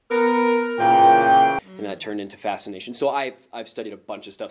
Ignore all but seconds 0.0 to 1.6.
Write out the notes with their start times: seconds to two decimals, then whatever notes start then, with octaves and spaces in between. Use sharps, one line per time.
0.11 B3 A#4
0.79 A#2 C#3 E3 G5
1.21 G5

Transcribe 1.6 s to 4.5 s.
and that turned into fascination. So I've I've studied a bunch of stuff.